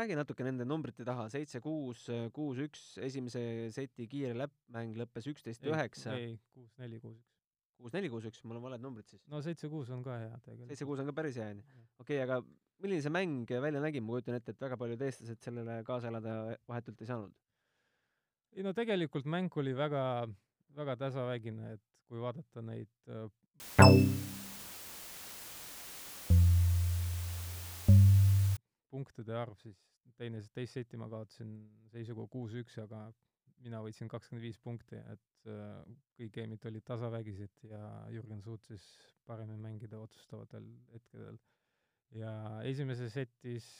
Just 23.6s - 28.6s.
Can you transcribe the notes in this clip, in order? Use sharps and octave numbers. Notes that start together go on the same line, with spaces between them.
G2 C3 E7
F2
G2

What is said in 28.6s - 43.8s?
punktide arv, siis teine, teist seti ma kaotasin seisuga kuus-üks, aga mina võitsin kakskümmend viis punkti, et äh, kõik game'id olid tasavägised ja Jürgen suutis paremini mängida otsustavatel hetkedel ja esimeses setis,